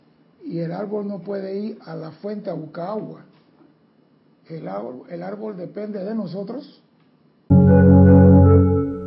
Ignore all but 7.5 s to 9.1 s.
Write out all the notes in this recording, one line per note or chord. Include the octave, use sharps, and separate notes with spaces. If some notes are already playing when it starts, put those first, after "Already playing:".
Already playing: F#2 C#3 F#3 C#4
B4
B4
A4